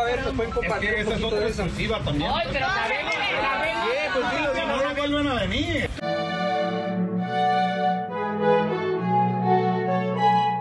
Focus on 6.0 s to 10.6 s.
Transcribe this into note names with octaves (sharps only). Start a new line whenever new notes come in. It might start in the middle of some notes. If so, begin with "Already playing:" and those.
Already playing: G#2 E3 A3 D5 F#5
A2 F#3 A3
B2 F#3 A3 D5 F#5
G#2 E3 G#3 G#4 B4
G#4 B4
F#4 A4
B2 F#3 A3 G#4
F#4 A4
B2 F#3 A3 A4 C#5
G#5 B5